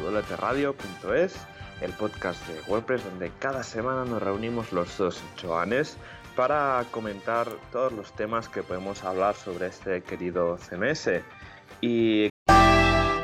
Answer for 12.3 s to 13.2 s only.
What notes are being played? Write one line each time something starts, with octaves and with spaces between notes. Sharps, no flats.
F1 E3 D4 G4 E5 G5